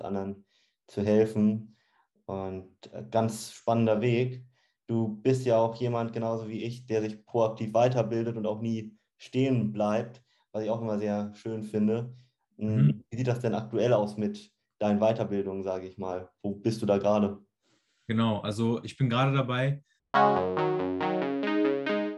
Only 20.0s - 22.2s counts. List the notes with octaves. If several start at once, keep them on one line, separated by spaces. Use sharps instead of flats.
C#3 G#3 C#4 F#4
F#2
D#3 F#3
F#2
D#3 F#3
C#3
G#3 D#4
C#3
G#3 D#4